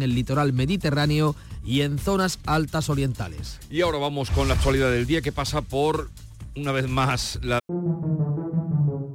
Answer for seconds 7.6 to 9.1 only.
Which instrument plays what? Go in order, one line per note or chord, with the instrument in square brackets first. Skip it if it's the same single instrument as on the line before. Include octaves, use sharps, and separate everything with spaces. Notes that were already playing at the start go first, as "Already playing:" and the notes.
[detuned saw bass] F3
E3
D#3
D3
E3
E3
D3
C#3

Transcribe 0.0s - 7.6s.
el litoral mediterráneo y en zonas altas orientales. Y ahora vamos con la actualidad del día que pasa por una vez más la